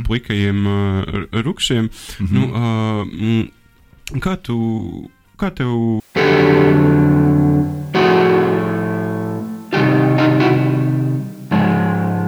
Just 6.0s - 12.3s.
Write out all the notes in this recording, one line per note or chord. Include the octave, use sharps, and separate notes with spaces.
F2 D3 F#3 G4 A4
A2 F3 A3 F#4 G#4
C3 D#3 G3 F4 G4
D#4 F4
E4 F#4
G#2 F3 G#3